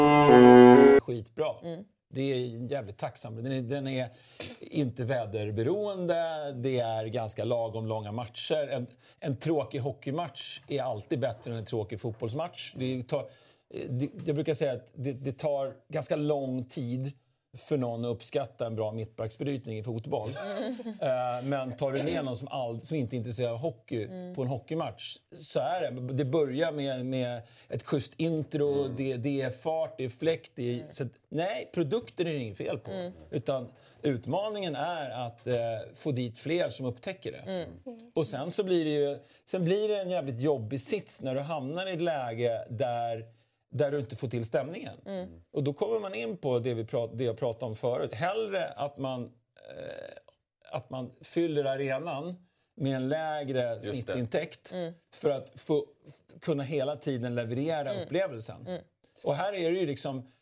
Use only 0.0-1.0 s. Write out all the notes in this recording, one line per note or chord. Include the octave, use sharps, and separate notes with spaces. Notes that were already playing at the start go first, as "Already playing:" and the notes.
Already playing: D3
B2
C#3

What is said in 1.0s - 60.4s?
skitbra. Det är jävligt tacksam. Den är, den är inte väderberoende, det är ganska lagom långa matcher. En, en tråkig hockeymatch är alltid bättre än en tråkig fotbollsmatch. Det tar, det, jag brukar säga att det, det tar ganska lång tid för någon att uppskatta en bra mittbacksbrytning i fotboll. Eh, Men tar du ner någon som, all, som inte är intresserad av hockey på en hockeymatch så är det. Det börjar med, med ett schysst intro, det, det är fart, det är fläkt. Det är, så att, nej, produkten är det inget fel på. Utan utmaningen är att eh, få dit fler som upptäcker det. Och sen så blir det ju sen blir det en jävligt jobbig sits när du hamnar i ett läge där där du inte får till stämningen. Och då kommer man in på det, vi prat, det jag pratade om förut. Hellre att man, eh, att man fyller arenan med en lägre snittintäkt för att få, kunna hela tiden leverera upplevelsen. Och här är det ju liksom